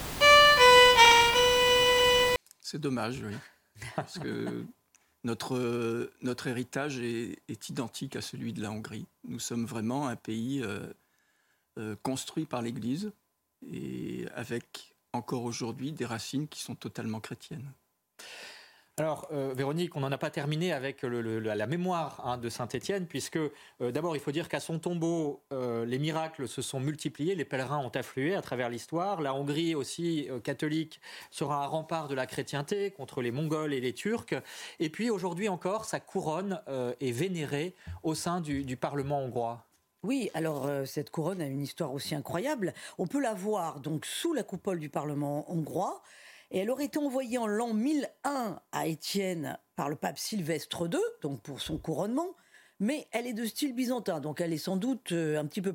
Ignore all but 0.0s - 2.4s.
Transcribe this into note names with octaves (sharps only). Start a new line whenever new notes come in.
D5
B4
A#4
B4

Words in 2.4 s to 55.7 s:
C'est dommage, oui. Parce que notre, notre héritage est, identique à celui de la Hongrie. Nous sommes vraiment un pays construit par l'Église et avec encore aujourd'hui des racines qui sont totalement chrétiennes. Alors, euh, Véronique, on n'en a pas terminé avec la mémoire hein, de Saint-Étienne, puisque euh, d'abord, il faut dire qu'à son tombeau, euh, les miracles se sont multipliés, les pèlerins ont afflué à travers l'histoire. La Hongrie aussi, catholique, sera un rempart de la chrétienté contre les Mongols et les Turcs. Et puis, aujourd'hui encore, sa couronne est vénérée au sein du, Parlement hongrois. Oui, alors cette couronne a une histoire aussi incroyable. On peut la voir donc sous la coupole du Parlement hongrois. Et elle aurait été envoyée en l'an 1001 à Étienne par le pape Sylvestre II, donc pour son couronnement. Mais elle est de style byzantin, donc elle est sans doute euh, un petit peu